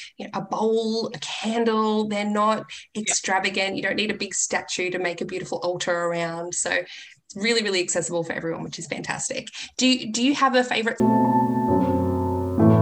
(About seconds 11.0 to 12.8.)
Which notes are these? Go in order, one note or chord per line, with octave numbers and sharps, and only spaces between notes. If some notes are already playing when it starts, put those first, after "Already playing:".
Already playing: B2 A3 C4 A5
A5
F#2 F#3 C4
A2 E3 A3